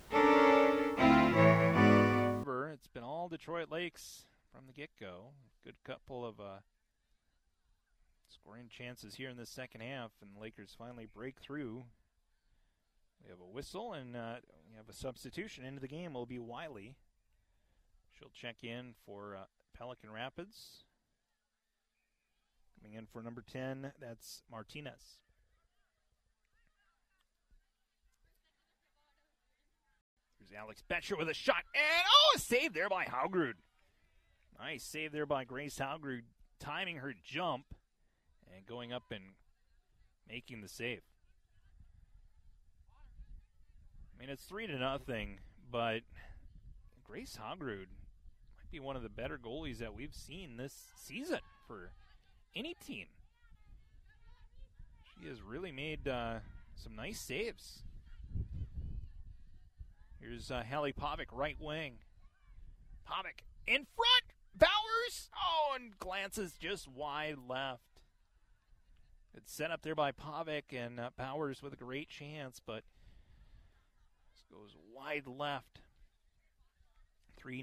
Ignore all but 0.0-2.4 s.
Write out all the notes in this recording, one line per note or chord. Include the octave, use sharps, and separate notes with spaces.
C#4 D4 A4 A#4
D2 C4 E4 F4
A2 E3 C#5
G#2 B3 F#4 D5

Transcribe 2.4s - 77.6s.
her. It's been all Detroit Lakes from the get go. Good couple of uh, scoring chances here in the second half, and the Lakers finally break through. We have a whistle, and uh, we have a substitution into the game. Will be Wiley. She'll check in for uh, Pelican Rapids. Coming in for number 10, that's Martinez. Here's Alex Betcher with a shot, and oh, a save there by Haugrud. Nice save there by Grace Haugrud, timing her jump and going up and making the save. I mean, it's three to nothing, but Grace Haugrud might be one of the better goalies that we've seen this season for any team. She has really made uh, some nice saves. Here's uh, Hallie Pavic, right wing. Pavic in front. Bowers. Oh, and glances just wide left. It's set up there by Pavic and uh, Bowers with a great chance, but this goes wide left. 3